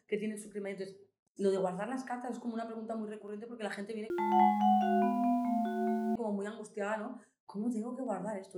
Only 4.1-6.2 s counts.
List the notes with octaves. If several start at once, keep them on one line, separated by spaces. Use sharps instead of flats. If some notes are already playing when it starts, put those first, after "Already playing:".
Already playing: F4
G#3 A5
F#5
G#3 G#5
G#3 F#5
F#4 F5
B3
B3
A3
F#4
A3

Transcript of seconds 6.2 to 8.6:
como muy angustiada, ¿no? ¿Cómo tengo que guardar esto?